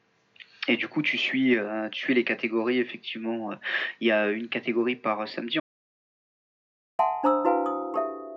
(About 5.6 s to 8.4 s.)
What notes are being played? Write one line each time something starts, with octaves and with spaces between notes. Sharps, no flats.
A4 E5 F#5 G#5 A5 C6
D4 C5 A#5 D#6 E6
E4 F#4 B4 F5 G#5
D#6
G4 A4 E5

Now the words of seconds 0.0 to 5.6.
et du coup tu suis euh, tu suis les catégories. Effectivement, il y a une catégorie par samedi.